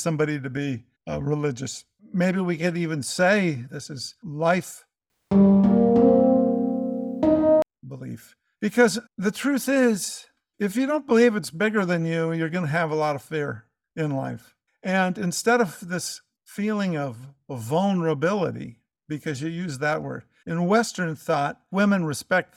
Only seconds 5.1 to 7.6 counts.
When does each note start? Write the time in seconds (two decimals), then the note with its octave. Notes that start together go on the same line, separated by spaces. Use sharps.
5.31 G3
5.64 A#3
5.96 C4
7.23 D#4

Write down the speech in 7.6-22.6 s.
belief. Because the truth is, if you don't believe it's bigger than you, you're going to have a lot of fear in life. And instead of this feeling of, vulnerability, because you use that word, in Western thought, women respect